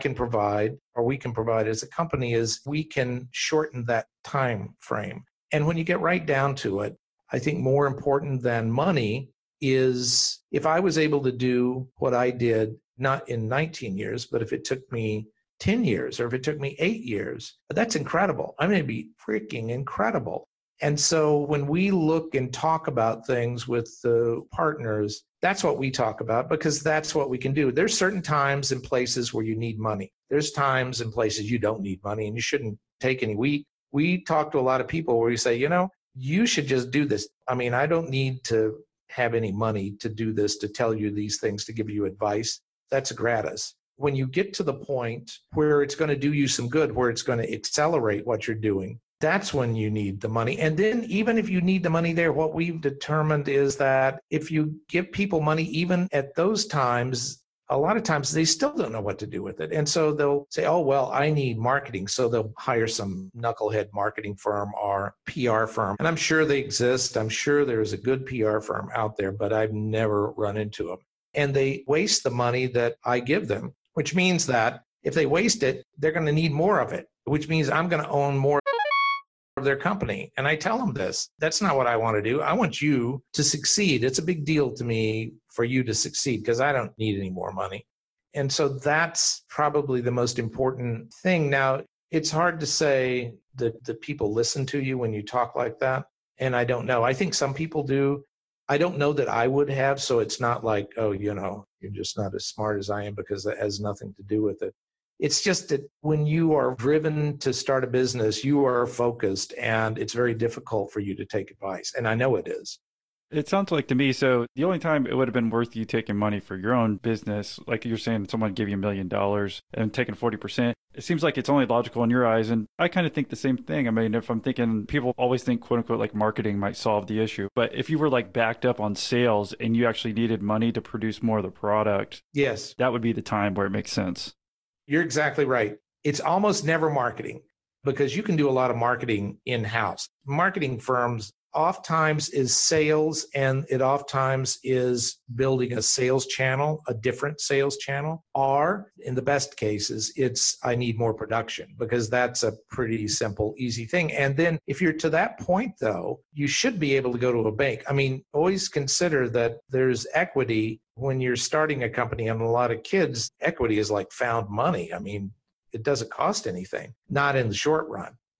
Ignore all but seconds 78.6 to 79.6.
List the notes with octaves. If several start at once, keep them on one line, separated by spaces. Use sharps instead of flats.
C#5
A#4
G#5
D5
C#6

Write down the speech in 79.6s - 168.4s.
of their company. And I tell them this that's not what I want to do. I want you to succeed. It's a big deal to me for you to succeed because I don't need any more money. And so that's probably the most important thing. Now, it's hard to say that, the people listen to you when you talk like that. And I don't know. I think some people do. I don't know that I would have. So it's not like, oh, you know, you're just not as smart as I am because that has nothing to do with it. It's just that when you are driven to start a business, you are focused and it's very difficult for you to take advice. And I know it is. It sounds like to me, so the only time it would have been worth you taking money for your own business, like you're saying, someone gave you a million dollars and taking 40%, it seems like it's only logical in your eyes. And I kind of think the same thing. I mean, if I'm thinking, people always think, quote unquote, like marketing might solve the issue. But if you were like backed up on sales and you actually needed money to produce more of the product, yes, that would be the time where it makes sense. You're exactly right. It's almost never marketing because you can do a lot of marketing in house. Marketing firms oftentimes is sales and it oftentimes is building a sales channel, a different sales channel, or in the best cases, it's I need more production because that's a pretty simple, easy thing. And then if you're to that point though, you should be able to go to a bank. I mean, always consider that there's equity when you're starting a company and a lot of kids, equity is like found money. I mean, it doesn't cost anything, not in the short run